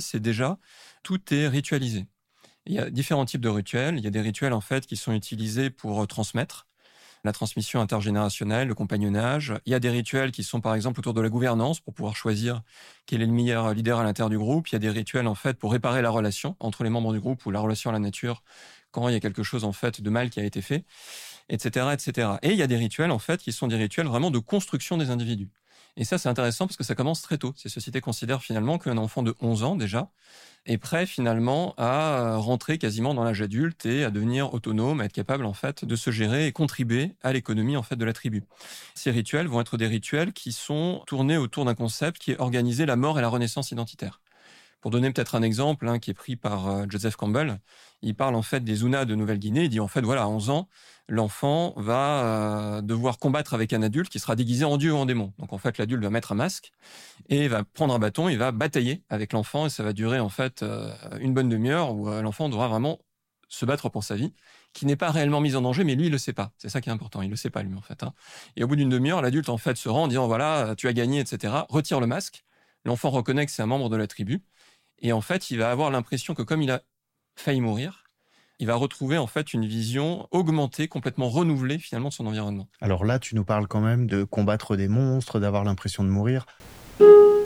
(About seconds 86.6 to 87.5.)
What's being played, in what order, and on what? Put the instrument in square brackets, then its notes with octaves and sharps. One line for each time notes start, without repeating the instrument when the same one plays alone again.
[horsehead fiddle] G#4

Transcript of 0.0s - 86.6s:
C'est déjà, tout est ritualisé. Il y a différents types de rituels. Il y a des rituels, en fait, qui sont utilisés pour euh, transmettre la transmission intergénérationnelle, le compagnonnage. Il y a des rituels qui sont par exemple autour de la gouvernance pour pouvoir choisir quel est le meilleur leader à l'intérieur du groupe. Il y a des rituels en fait pour réparer la relation entre les membres du groupe ou la relation à la nature quand il y a quelque chose en fait de mal qui a été fait, etc., etc. Et il y a des rituels en fait qui sont des rituels vraiment de construction des individus. Et ça, c'est intéressant parce que ça commence très tôt. Ces sociétés considèrent finalement qu'un enfant de 11 ans déjà est prêt finalement à rentrer quasiment dans l'âge adulte et à devenir autonome, à être capable en fait de se gérer et contribuer à l'économie en fait de la tribu. Ces rituels vont être des rituels qui sont tournés autour d'un concept qui est organiser la mort et la renaissance identitaire. Pour donner peut-être un exemple hein, qui est pris par euh, Joseph Campbell, il parle en fait des Zuna de Nouvelle-Guinée. Il dit en fait voilà, à 11 ans, l'enfant va euh, devoir combattre avec un adulte qui sera déguisé en dieu ou en démon. Donc en fait, l'adulte va mettre un masque et va prendre un bâton, il va batailler avec l'enfant et ça va durer en fait euh, une bonne demi-heure où l'enfant devra vraiment se battre pour sa vie, qui n'est pas réellement mise en danger, mais lui, il le sait pas. C'est ça qui est important. Il le sait pas, lui, en fait. Hein. Et au bout d'une demi-heure, l'adulte, en fait, se rend en disant, voilà, tu as gagné, etc., retire le masque. L'enfant reconnaît que c'est un membre de la tribu. Et en fait, il va avoir l'impression que comme il a failli mourir, il va retrouver en fait une vision augmentée, complètement renouvelée finalement de son environnement. Alors là, tu nous parles quand même de combattre des monstres, d'avoir l'impression de mourir.